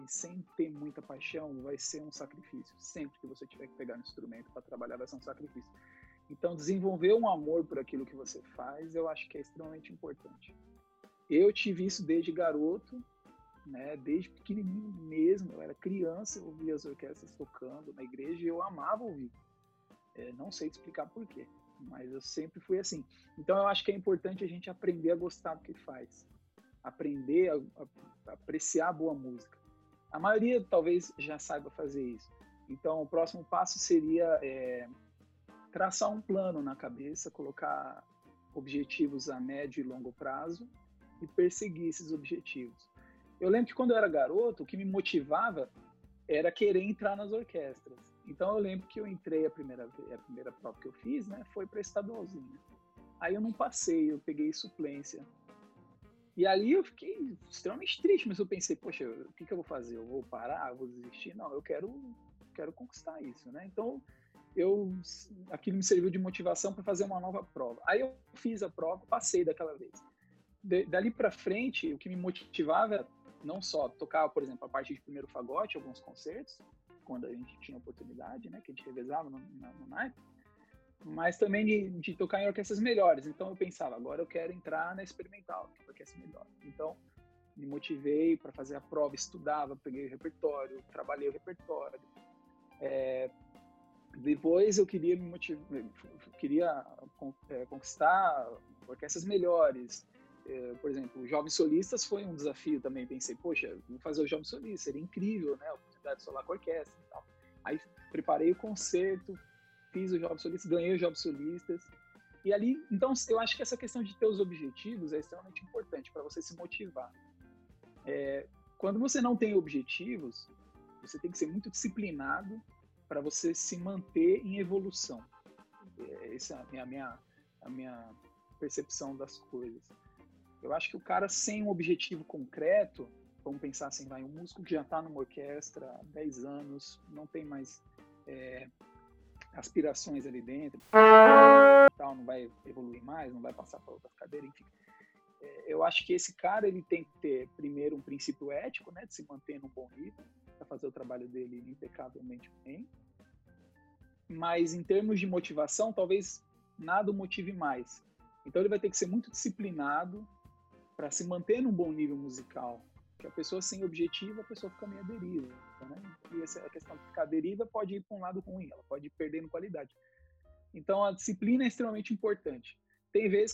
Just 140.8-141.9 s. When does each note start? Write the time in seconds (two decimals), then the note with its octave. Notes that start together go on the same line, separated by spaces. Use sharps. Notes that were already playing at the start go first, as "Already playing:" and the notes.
140.94 A3
141.26 C#4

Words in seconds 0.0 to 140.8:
sem ter muita paixão, vai ser um sacrifício. Sempre que você tiver que pegar um instrumento para trabalhar, vai ser um sacrifício. Então, desenvolver um amor por aquilo que você faz, eu acho que é extremamente importante. Eu tive isso desde garoto, né? Desde pequenininho mesmo, eu era criança, eu ouvia as orquestras tocando na igreja e eu amava ouvir. É, não sei te explicar por quê, mas eu sempre fui assim. Então eu acho que é importante a gente aprender a gostar do que faz, aprender a, a, apreciar boa música. A maioria talvez já saiba fazer isso. Então o próximo passo seria é, traçar um plano na cabeça, colocar objetivos a médio e longo prazo e perseguir esses objetivos. Eu lembro que quando eu era garoto, o que me motivava era querer entrar nas orquestras. Então eu lembro que eu entrei a primeira a primeira prova que eu fiz, né, foi para estadualzinha. Aí eu não passei, eu peguei suplência. E ali eu fiquei extremamente triste, mas eu pensei, poxa, o que, que eu vou fazer? Eu vou parar? Eu vou desistir? Não, eu quero quero conquistar isso, né? Então, eu aquilo me serviu de motivação para fazer uma nova prova. Aí eu fiz a prova, passei daquela vez. De, dali para frente, o que me motivava não só tocar, por exemplo, a parte de primeiro fagote, alguns concertos, quando a gente tinha oportunidade, né, que a gente revezava no, no, no mas também de, de, tocar em orquestras melhores. Então eu pensava, agora eu quero entrar na experimental, que é orquestra melhor. Então me motivei para fazer a prova, estudava, peguei o repertório, trabalhei o repertório. É, depois eu queria me motivar, queria é, conquistar orquestras melhores. É, por exemplo, Jovens Solistas foi um desafio também. Pensei, poxa, vou fazer o Jovens Solistas, seria incrível, né? A oportunidade de solar com orquestra e tal. Aí preparei o concerto, fiz o Jovens Solistas, ganhei os Jovens Solistas. E ali, então, eu acho que essa questão de ter os objetivos é extremamente importante para você se motivar. É, quando você não tem objetivos, você tem que ser muito disciplinado para você se manter em evolução. É, essa é a minha, a minha percepção das coisas. Eu acho que o cara sem um objetivo concreto, vamos pensar assim, vai um músico que já está numa orquestra há 10 anos, não tem mais é, aspirações ali dentro